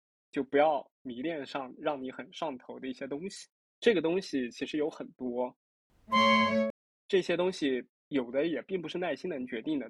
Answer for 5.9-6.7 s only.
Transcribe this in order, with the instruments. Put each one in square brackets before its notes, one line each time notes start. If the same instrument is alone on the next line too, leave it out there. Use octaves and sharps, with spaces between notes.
[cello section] A3 C#5 [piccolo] C6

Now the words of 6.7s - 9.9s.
这些东西有的也并不是耐心能决定的。